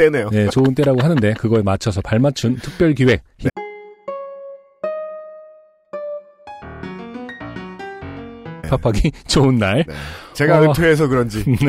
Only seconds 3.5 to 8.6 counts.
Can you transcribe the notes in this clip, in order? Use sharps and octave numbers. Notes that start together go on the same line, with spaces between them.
G#4
C#5
D#5
D5
G#5
D#1
F#3
A#3
B3
A#6
A#1
F#3
G4
F#1
A#3
E3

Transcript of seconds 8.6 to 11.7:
힙합하기 좋은 날. 네. 제가 어. 은퇴해서 그런지